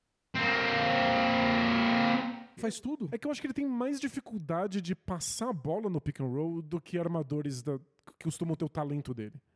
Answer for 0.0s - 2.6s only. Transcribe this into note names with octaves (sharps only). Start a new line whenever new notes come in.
A#3 C4